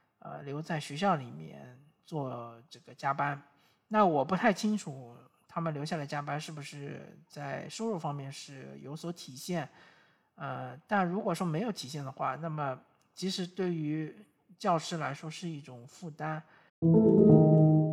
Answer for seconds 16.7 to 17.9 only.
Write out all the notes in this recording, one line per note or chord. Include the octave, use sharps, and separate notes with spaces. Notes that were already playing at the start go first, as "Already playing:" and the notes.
E3
A3
G3
G#3
D#3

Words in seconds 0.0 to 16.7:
呃，留在学校里面。做这个加班，那我不太清楚他们留下来加班是不是在收入方面是有所体现，呃，但如果说没有体现的话，那么其实对于教师来说是一种负担，